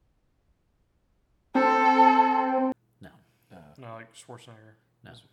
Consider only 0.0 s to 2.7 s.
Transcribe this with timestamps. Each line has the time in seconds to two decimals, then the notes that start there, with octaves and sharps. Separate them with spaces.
1.55 C4 A4